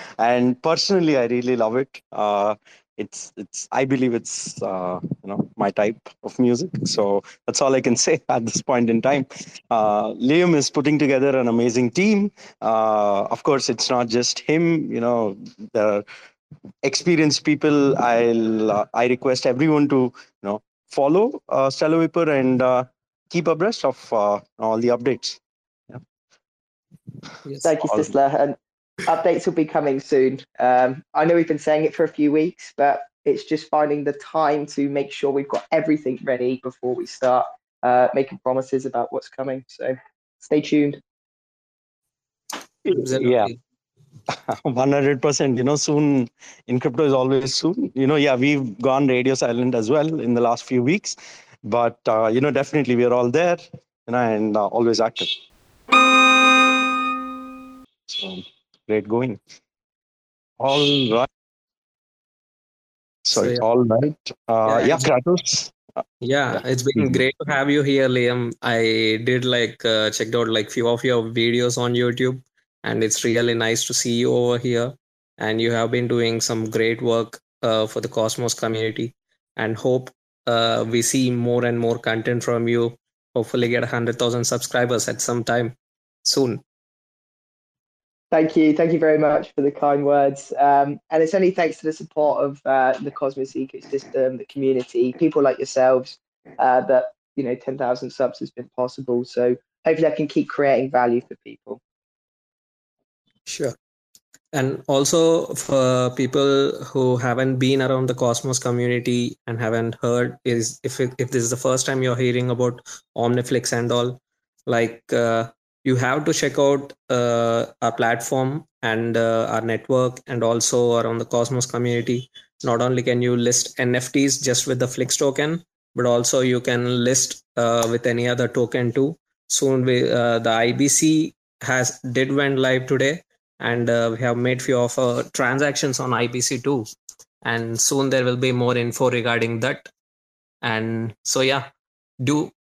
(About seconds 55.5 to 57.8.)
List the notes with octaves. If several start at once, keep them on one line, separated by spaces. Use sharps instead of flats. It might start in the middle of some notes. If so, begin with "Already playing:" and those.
C4 D#6